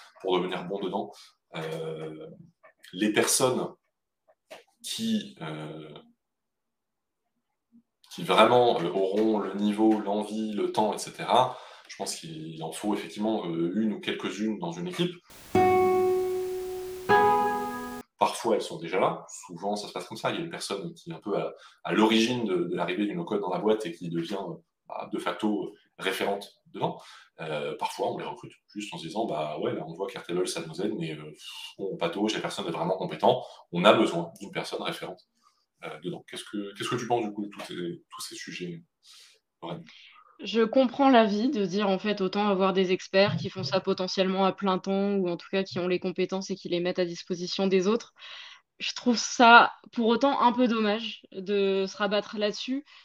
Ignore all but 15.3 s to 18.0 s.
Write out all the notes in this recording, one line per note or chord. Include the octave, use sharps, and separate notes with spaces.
F#4
B3 G#4